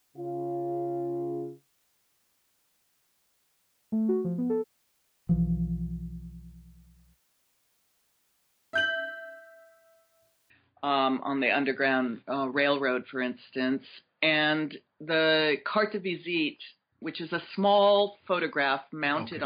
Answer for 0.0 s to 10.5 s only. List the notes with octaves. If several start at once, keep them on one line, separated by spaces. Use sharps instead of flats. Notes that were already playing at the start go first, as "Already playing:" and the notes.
C#3 F4
A3
F#4
F3
B3
A4
B1 E3 F3
E5 G6 F#7